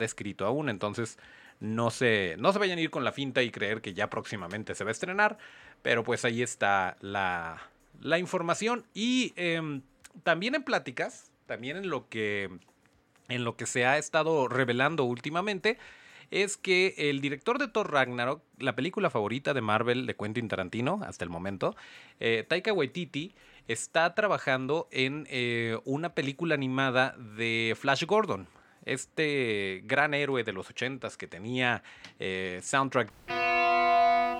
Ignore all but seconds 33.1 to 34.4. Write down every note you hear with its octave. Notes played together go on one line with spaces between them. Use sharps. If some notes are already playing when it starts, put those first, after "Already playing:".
B3 F4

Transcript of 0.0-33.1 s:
escrito aún, entonces no se, no se vayan a ir con la finta y creer que ya próximamente se va a estrenar, pero pues ahí está la, la información y em, también en pláticas, también en lo que en lo que se ha estado revelando últimamente es que el director de Thor Ragnarok, la película favorita de Marvel de Quentin Tarantino hasta el momento, eh, Taika Waititi, está trabajando en eh, una película animada de Flash Gordon. Este gran héroe de los ochentas que tenía eh, soundtrack